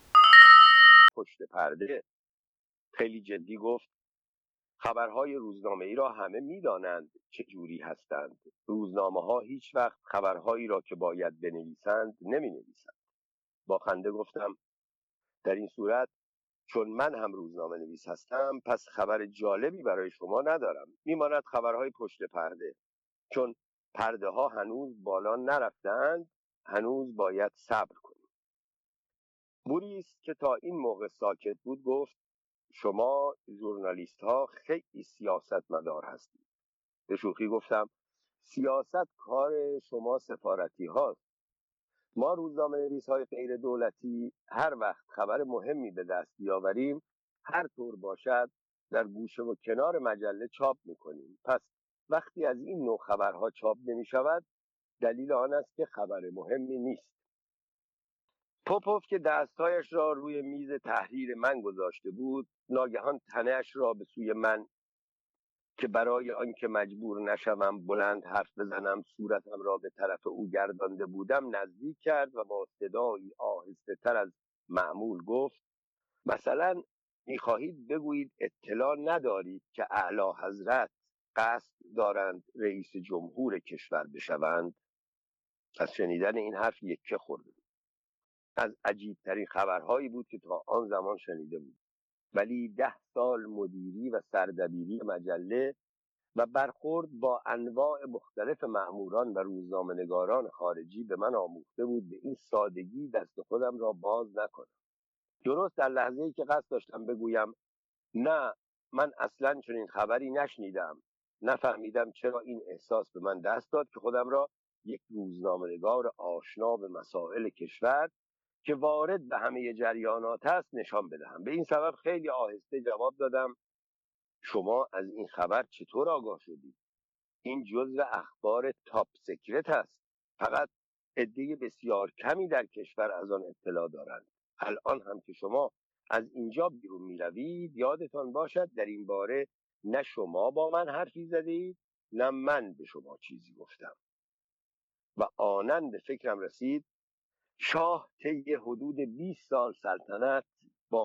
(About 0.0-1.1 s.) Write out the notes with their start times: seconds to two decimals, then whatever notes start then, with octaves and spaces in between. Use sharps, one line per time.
0.15 D#6
0.24 E6
0.33 A#6
0.42 E6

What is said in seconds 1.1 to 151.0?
پشت پرده؟ خیلی جدی گفت خبرهای روزنامه ای را همه می‌دانند چه جوری هستند. روزنامه ها هیچ وقت خبرهایی را که باید بنویسند نمی نویسند با خنده گفتم در این صورت چون من هم روزنامه نویس هستم پس خبر جالبی برای شما ندارم. میماند خبرهای پشت پرده. چون پرده ها هنوز بالا نرفتند هنوز باید صبر کنیم. بوریس که تا این موقع ساکت بود گفت شما ژورنالیست ها خیلی سیاست مدار هستید. به شوخی گفتم سیاست کار شما سفارتی هاست. ما روزنامه نویس های غیر دولتی هر وقت خبر مهمی به دست بیاوریم هر طور باشد در گوشه و کنار مجله چاپ می‌کنیم. پس وقتی از این نوع خبرها چاپ نمی شود دلیل آن است که خبر مهمی نیست. پوپوف که دستهایش را روی میز تحریر من گذاشته بود ناگهان تنهش را به سوی من که برای آنکه مجبور نشوم بلند حرف بزنم صورتم را به طرف او گردانده بودم نزدیک کرد و با صدایی آهسته تر از معمول گفت مثلا می‌خواهید بگویید اطلاع ندارید که اعلی حضرت قصد دارند رئیس جمهور کشور بشوند؟ از شنیدن این حرف یکه خورده از عجیبترین خبرهایی بود که تا آن زمان شنیده بود ولی ده سال مدیری و سردبیری مجله و برخورد با انواع مختلف مأموران و روزنامهنگاران خارجی به من آموخته بود به این سادگی دست خودم را باز نکنم. درست در لحظه ای که قصد داشتم بگویم نه من اصلا چنین خبری نشنیدم. نفهمیدم چرا این احساس به من دست داد که خودم را یک روزنامهنگار آشنا به مسائل کشور که وارد به همه جریانات است نشان بدهم. به این سبب خیلی آهسته جواب دادم. شما از این خبر چطور آگاه شدید؟ این جزو اخبار تاپ سکرت است. فقط عده بسیار کمی در کشور از آن اطلاع دارند. الان هم که شما از اینجا بیرون می روید یادتان باشد در این باره نه شما با من حرفی زدید نه من به شما چیزی گفتم. و آنن به فکرم رسید شاه طی حدود 20 سال سلطنت با